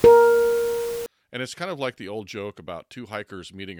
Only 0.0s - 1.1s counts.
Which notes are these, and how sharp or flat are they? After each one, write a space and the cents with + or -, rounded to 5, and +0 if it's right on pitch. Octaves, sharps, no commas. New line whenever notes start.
A#4 +10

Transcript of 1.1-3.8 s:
And it's kind of like the old joke about two hikers meeting